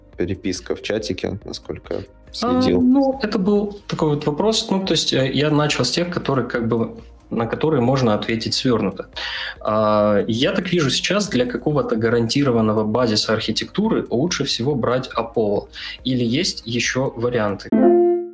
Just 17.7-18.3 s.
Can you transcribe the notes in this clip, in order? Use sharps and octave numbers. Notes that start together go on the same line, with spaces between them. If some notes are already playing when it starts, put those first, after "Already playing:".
A3
C4
F4